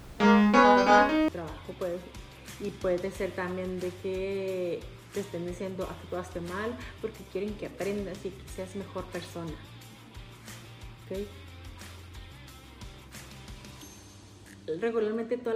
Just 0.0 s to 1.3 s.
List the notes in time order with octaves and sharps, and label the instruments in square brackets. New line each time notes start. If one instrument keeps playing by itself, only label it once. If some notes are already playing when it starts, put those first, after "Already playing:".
[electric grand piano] G#3 [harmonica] A#3
[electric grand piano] B3 [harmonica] C#4
[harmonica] G#3
G3
[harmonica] G#3 [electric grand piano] B3
[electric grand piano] C#4
D#4